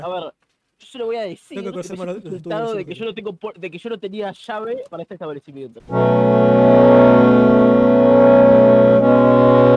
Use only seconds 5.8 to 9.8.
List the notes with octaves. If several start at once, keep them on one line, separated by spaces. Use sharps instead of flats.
B2 F#3 A3 C#4
B2 G#3 C#4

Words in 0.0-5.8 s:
A ver, yo se lo voy a decir. Tengo que conocer más los- de que yo no tengo de que yo no tenía llave para este establecimiento,